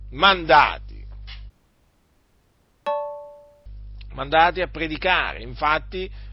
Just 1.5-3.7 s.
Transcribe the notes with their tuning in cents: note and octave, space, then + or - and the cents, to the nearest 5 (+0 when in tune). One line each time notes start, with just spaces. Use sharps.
D5 -15 A5 +0 C#6 +0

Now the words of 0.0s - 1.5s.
mandati,